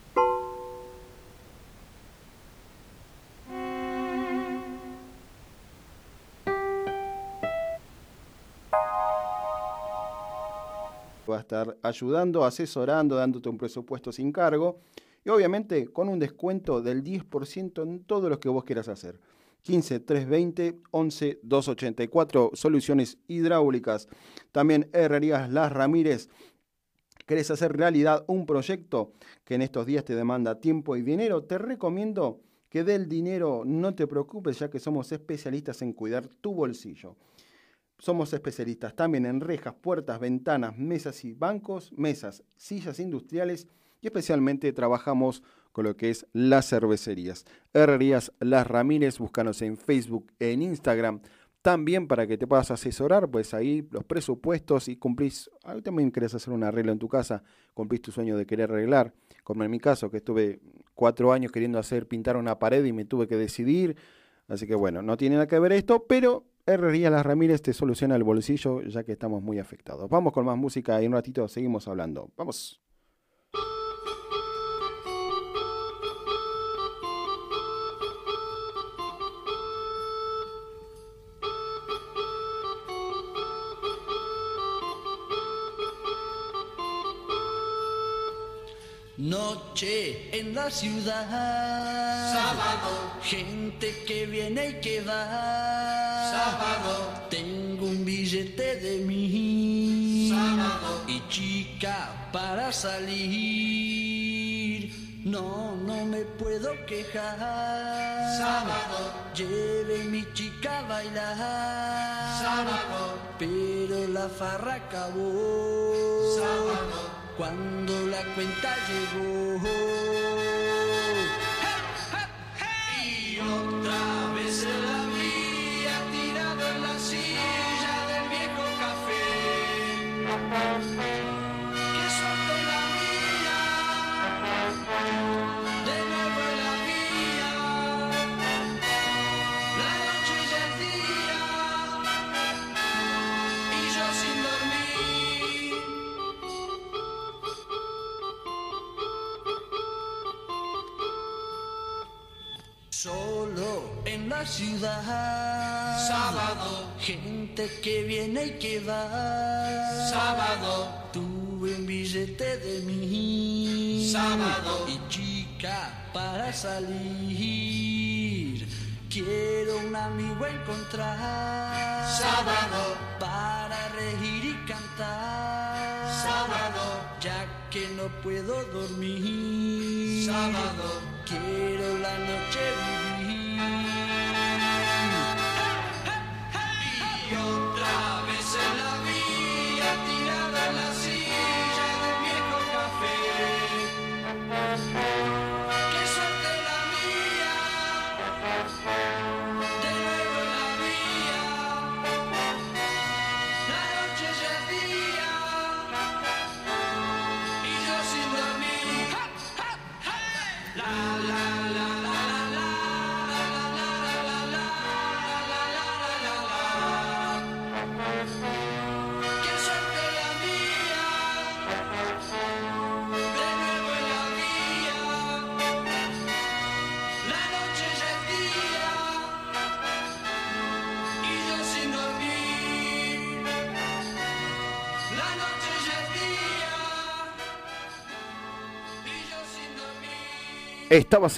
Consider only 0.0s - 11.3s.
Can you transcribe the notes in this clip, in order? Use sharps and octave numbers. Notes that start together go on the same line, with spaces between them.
F#4 B4 A5 C6
C4 F#4
G4
G5
E5
D#5 F#5 G#5 A#5 C6 D#6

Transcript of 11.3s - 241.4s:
va a estar ayudando, asesorando, dándote un presupuesto sin cargo y obviamente con un descuento del 10% en todo lo que vos quieras hacer. 15 320 11 284 Soluciones Hidráulicas. También Herrerías Las Ramírez. ¿Querés hacer realidad un proyecto que en estos días te demanda tiempo y dinero? Te recomiendo que del dinero no te preocupes ya que somos especialistas en cuidar tu bolsillo. Somos especialistas también en rejas, puertas, ventanas, mesas y bancos, mesas, sillas industriales especialmente trabajamos con lo que es las cervecerías. Herrerías Las Ramírez, búscanos en Facebook, en Instagram. También para que te puedas asesorar, pues ahí los presupuestos y cumplís, ahí también querés hacer un arreglo en tu casa, cumplís tu sueño de querer arreglar, como en mi caso, que estuve cuatro años queriendo hacer pintar una pared y me tuve que decidir, Así que bueno, no tiene nada que ver esto, pero Herrería Las Ramírez te soluciona el bolsillo ya que estamos muy afectados. Vamos con más música y un ratito seguimos hablando. Vamos. Noche en la ciudad. Sábado. Gente que viene y que va. Sábado. Tengo un billete de mí. Sábado. Y chica para salir. No, no me puedo quejar. Sábado. Lleve mi chica a bailar. Sábado. Pero la farra acabó. Sábado. Cuando la cuenta llegó. Y otra vez vía, tirado en la silla del viejo café. Ciudad. Sábado. Gente que viene y que va. Sábado. Tuve un billete de mí. Sábado. Y chica para salir. Quiero un amigo encontrar. Sábado. Para reír y cantar. Sábado. Ya que no puedo dormir. Sábado. Quiero la noche vivir. Estabas